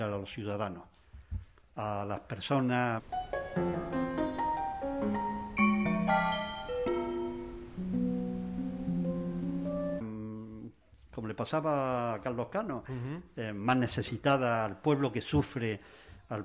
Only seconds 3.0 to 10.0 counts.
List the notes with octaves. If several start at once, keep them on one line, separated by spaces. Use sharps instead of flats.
F#5
C#5
F2
A1
C4
D#4
A#5
G5
C#4
G#2
A#5
G#3 C#6 C#7 D7
F3 E5
D#5 G5 A5 D6 F6 B6
G7
B4
B3 F4
F#3
B3
C4
F3
C5
C#4
D5